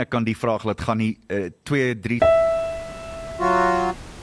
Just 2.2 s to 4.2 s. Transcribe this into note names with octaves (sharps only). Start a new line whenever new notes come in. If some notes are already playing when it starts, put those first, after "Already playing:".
E5
F#3 F4 F#4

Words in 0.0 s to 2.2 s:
ek kan die vraag laat gaan nie 2 uh, 3